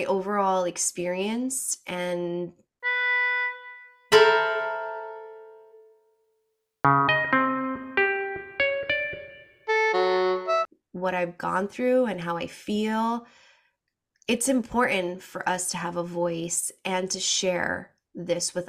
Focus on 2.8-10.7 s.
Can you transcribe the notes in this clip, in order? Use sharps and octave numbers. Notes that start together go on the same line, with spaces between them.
B4
A4 A#4 C5 E5 B5
C#3
D#5
C4
G4
C#5
D5
A4
F#3
E5